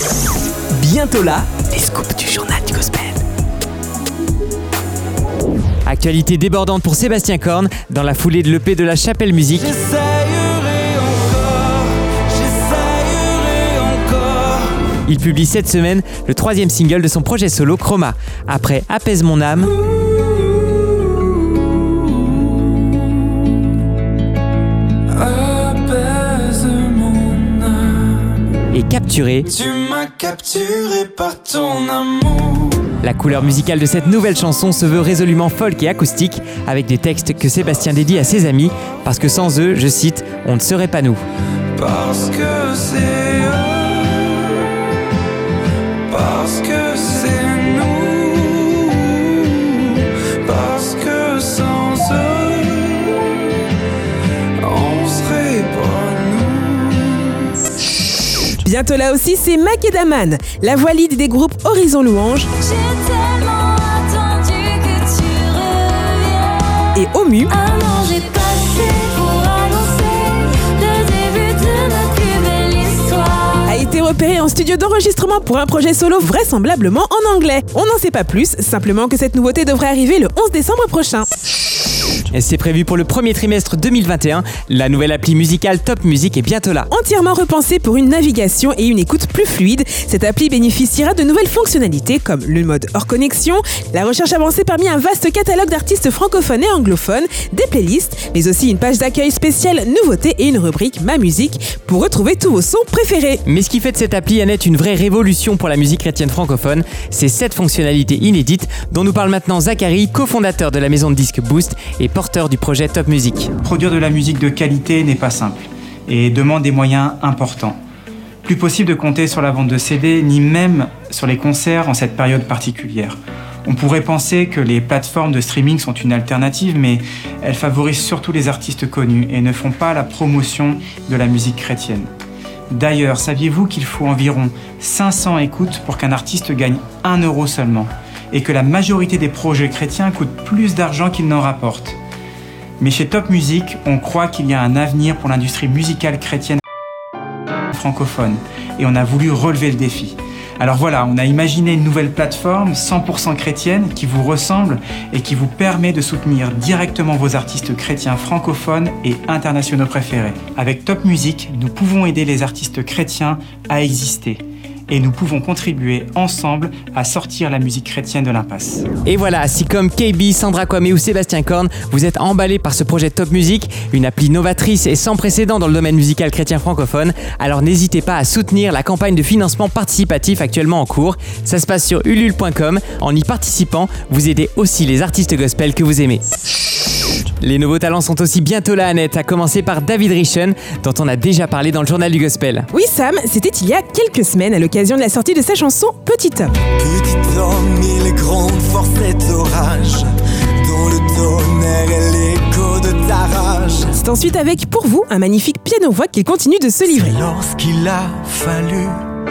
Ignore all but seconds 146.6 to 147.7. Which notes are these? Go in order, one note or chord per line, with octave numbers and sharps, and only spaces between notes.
D5 B5 D6
A2 C#3 F4 G5
B2 D3 D#3 F#3 F#6